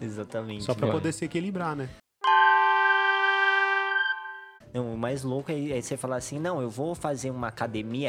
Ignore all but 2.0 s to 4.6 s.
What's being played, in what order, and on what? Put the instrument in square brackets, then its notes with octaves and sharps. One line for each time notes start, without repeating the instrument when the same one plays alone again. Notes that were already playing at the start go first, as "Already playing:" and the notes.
[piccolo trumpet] G4 [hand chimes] A5 C6 [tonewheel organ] G6